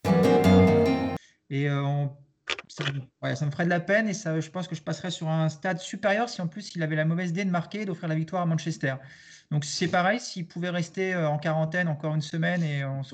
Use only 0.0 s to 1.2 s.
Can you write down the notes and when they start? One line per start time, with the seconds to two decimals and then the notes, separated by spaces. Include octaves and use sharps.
0.05 D3 E3 F#3 G3 A#3
0.23 A#2 D3 G#3 C4 D4 F#4
0.44 F#2 B3 F5
0.67 D#3 A#3
0.85 C4 F4 G5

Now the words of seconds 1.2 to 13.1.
Et euh, ça, me ferait de la peine et je pense que je passerais sur un stade supérieur si en plus il avait la mauvaise idée de marquer et d'offrir la victoire à Manchester. Donc c'est pareil, s'il pouvait rester euh, en quarantaine encore une semaine et on se